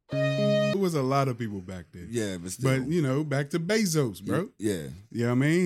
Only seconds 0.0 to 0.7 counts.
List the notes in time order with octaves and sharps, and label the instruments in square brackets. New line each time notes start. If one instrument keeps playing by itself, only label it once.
[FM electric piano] C#3 [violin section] D#5
[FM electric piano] G#3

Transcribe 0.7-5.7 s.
it was a lot of people back then. Yeah, but still. But, you know, back to Bezos, bro. yeah. You know what I mean?